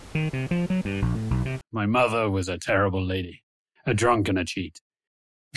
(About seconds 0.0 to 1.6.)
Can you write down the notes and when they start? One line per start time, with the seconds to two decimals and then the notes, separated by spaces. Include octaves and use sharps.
0.15 D#3
0.33 C3
0.51 F3
0.70 F#3
0.85 G2
1.02 A#1
1.15 A2
1.30 B1
1.45 C3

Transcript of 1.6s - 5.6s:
My mother was a terrible lady, a drunk and a cheat.